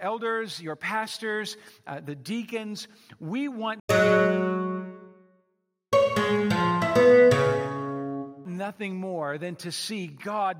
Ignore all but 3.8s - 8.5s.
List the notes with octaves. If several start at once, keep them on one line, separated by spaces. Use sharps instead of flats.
F#3 G#3
C#5
G#3
F3
E4
B3
C#3